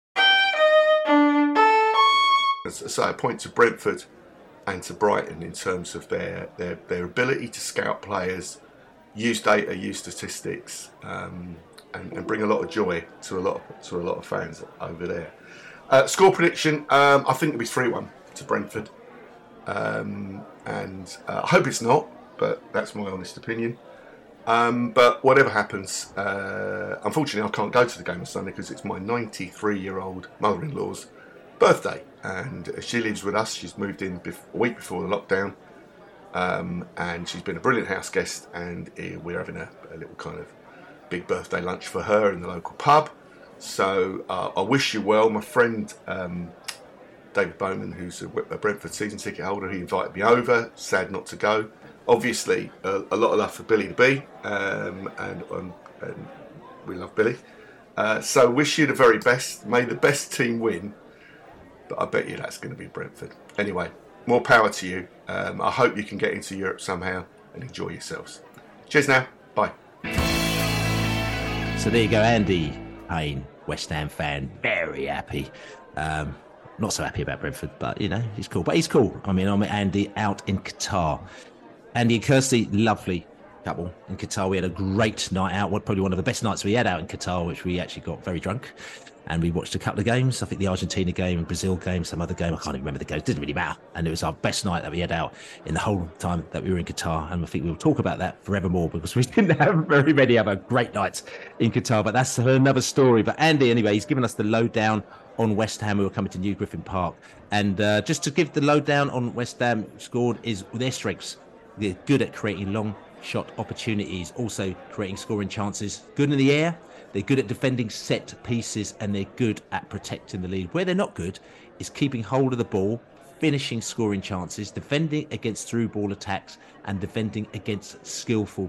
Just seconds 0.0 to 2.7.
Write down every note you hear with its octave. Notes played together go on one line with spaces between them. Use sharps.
G5
D#5
D4
A4
C#6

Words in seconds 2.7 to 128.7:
as I say, I point to Brentford and to Brighton in terms of their their, their ability to scout players, use data, use statistics, um, and, and, bring a lot of joy to a lot of, to a lot of fans over there. Uh, score prediction: um, I think it'll be three one to Brentford, um, and uh, I hope it's not, but that's my honest opinion. Um, but whatever happens, uh, unfortunately, I can't go to the game on Sunday because it's my 93 year old mother in law's birthday and she lives with us. She's moved in a week before the lockdown, um, and she's been a brilliant house guest. And uh, we're having a, a, little kind of big birthday lunch for her in the local pub. So uh, I wish you well, my friend um, David Bowman, who's a, a, Brentford season ticket holder. He invited me over. Sad not to go. Obviously, a, a lot of love for Billy the Bee, um, and, um, and, we love Billy. Uh, so wish you the very best. May the best team win but I bet you that's going to be Brentford. Anyway, more power to you. Um, I hope you can get into Europe somehow and enjoy yourselves. Cheers now. Bye. So there you go, Andy Payne, West Ham fan, very happy. Um, not so happy about Brentford, but you know, he's cool. But he's cool. I mean, I'm Andy out in Qatar. Andy and Kirsty, lovely couple in Qatar. We had a great night out. Probably one of the best nights we had out in Qatar, which we actually got very drunk and we watched a couple of games. I think the Argentina game, Brazil game, some other game. I can't even remember the game. It didn't really matter. And it was our best night that we had out in the whole time that we were in Qatar. And I think we'll talk about that forevermore because we didn't have very many other great nights in Qatar. But that's another story. But Andy, anyway, he's given us the lowdown on West Ham who are coming to New Griffin Park. And uh, just to give the lowdown on West Ham scored is their strengths. They're good at creating long shot opportunities, also creating scoring chances. Good in the air, they're good at defending set pieces and they're good at protecting the lead. Where they're not good is keeping hold of the ball, finishing scoring chances, defending against through ball attacks, and defending against skillful